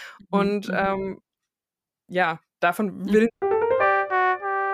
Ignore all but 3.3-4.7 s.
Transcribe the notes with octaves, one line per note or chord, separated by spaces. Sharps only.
G4
A4
A#4
C5
G4 D5
F#4
G4